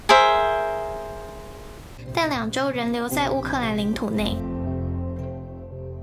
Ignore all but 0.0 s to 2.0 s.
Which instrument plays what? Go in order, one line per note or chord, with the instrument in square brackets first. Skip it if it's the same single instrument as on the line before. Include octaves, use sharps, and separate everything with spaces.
[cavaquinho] G#4 A#4 C5 E5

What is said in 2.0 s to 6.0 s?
但两州仍留在乌克兰领土内。